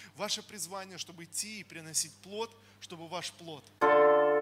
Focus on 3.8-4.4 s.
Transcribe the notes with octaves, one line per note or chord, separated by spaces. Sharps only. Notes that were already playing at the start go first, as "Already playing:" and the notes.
D3 F4 A4